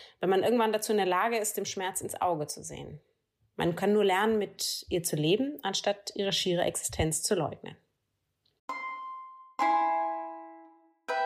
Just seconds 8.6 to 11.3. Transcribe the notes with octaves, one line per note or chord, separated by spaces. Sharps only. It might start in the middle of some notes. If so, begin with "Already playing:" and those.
C6
E4 G#5 C6
B4 E5 G5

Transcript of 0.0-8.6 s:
wenn man irgendwann dazu in der Lage ist, dem Schmerz ins Auge zu sehen. Man kann nur lernen, mit ihr zu leben, anstatt ihre schiere Existenz zu leugnen.